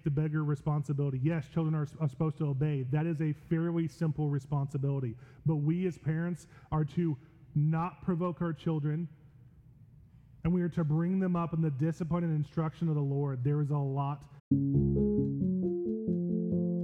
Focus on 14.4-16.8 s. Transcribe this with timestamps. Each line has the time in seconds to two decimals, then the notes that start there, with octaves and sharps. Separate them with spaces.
14.51 C#3
14.74 C#2
14.96 G#3
15.17 C#3
15.41 F#3
15.63 F4
15.85 A3
16.07 F3
16.29 A3
16.52 F3